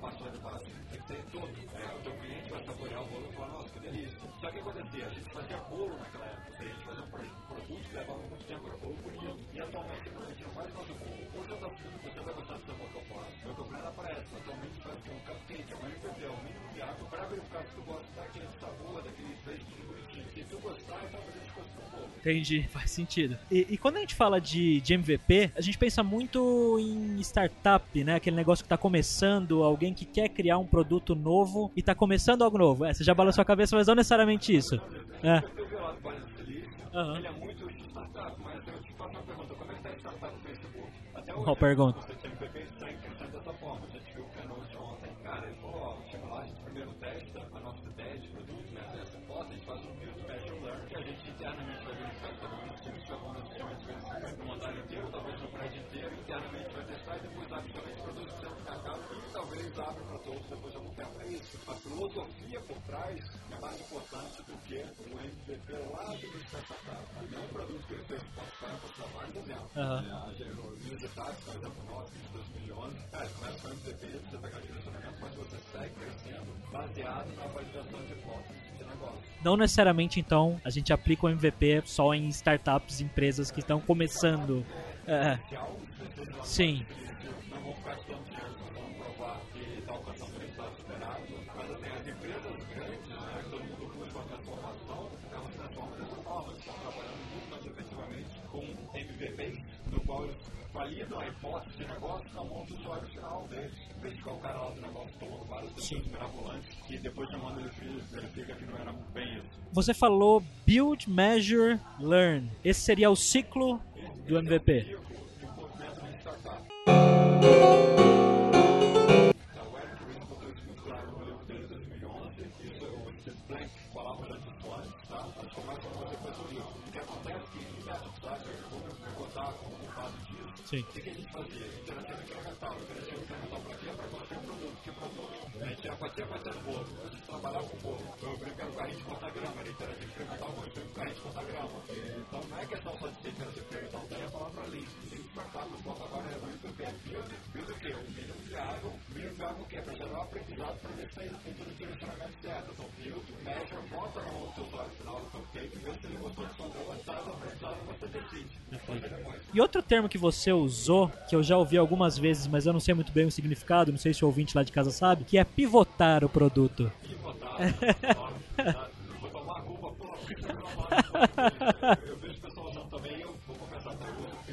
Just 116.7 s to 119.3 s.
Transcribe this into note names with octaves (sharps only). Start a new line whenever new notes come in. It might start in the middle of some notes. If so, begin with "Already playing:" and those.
Already playing: G#4
F2 D3 F#3
E2 C#3 F3 G#4
G4
F#4
G4
C2 A#2 G3 F#4
E2 C#3 F#3 F4
G#4
A4
C#3 E3 G3 A#4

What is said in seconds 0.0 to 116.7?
parte lá de. Tem que ter todo. É, o teu cliente vai saborear o bolo e falar, nossa, que delícia. Só que o acontecia? A gente fazia bolo naquela época. A gente fazia um pro- produto que levava muito tempo, era bolo bonito. E atualmente a gente não faz mais o bolo. Hoje eu tô você vai gostar do sabor que eu faço. Meu café aparece. Atualmente faz um cupcake, um é o mínimo viável. Para verificar se tu gosta daquele sabor, daquele feito bonitinho. Se tu gostar, então a Entendi, faz sentido. E, e quando a gente fala de, de MVP, a gente pensa muito em startup, né? Aquele negócio que tá começando, alguém que quer criar um produto novo e tá começando algo novo. É, você já balançou a cabeça, mas não necessariamente isso. É. Aham. ele é muito de startup, mas eu te faço uma pergunta, como é que tá a startup no Facebook? Até Qual pergunta? Você tinha MVP inteiro, internamente vai testar e depois rapidamente produz o seu mercado e talvez abra para todos depois de algum tempo. É isso. A filosofia por trás é mais importante do que o MVP lá do startup. Não um produto que ele fez para para vários exemplos. Aham. O User Tax, por exemplo, nosso, de 2011, cara, começa com MVP, você pegar direcionamento, mas você segue crescendo baseado na validação de hipóteses de negócio. Não necessariamente, então, a gente aplica o MVP só em startups, empresas que estão começando. É, sim. não vão ficar dinheiro, vão provar que está alcançando o resultado esperado. Mas assim, as empresas grandes, né, todo mundo busca uma transformação, elas transformam dessa forma, estão trabalhando muito mais efetivamente com MVPs, no qual eles validam a hipótese de negócio na mão do usuário final deles. Em vez de o cara lá do negócio tomando vários decisões mirabolantes, que depois de manda ele verifica que não era bem isso. Você falou build, measure, learn. Esse seria o ciclo do